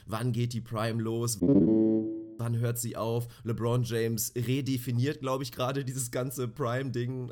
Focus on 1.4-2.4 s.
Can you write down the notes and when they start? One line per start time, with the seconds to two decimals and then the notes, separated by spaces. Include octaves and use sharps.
1.41 F2
1.48 C#3
1.54 G2
1.60 E2
1.66 A2